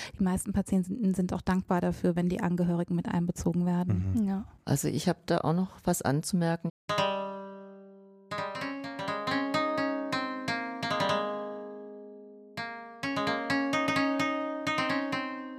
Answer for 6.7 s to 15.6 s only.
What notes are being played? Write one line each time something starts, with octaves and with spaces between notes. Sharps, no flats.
G#3
G3
G#3
G3
C4
C#4
A#3
G3
G#3
C4 C#4
D#4
C#4
C4
A#3
A#3
G#3
G3
G#3
A#3
C#4
G#3
A#3
C#4
D#4
D#4
C#4
D#4
D#4
C4
C#4
C4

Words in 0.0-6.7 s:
die meisten Patienten sind auch dankbar dafür, wenn die Angehörigen mit einbezogen werden. Mhm. Ja. Also ich habe da auch noch was anzumerken.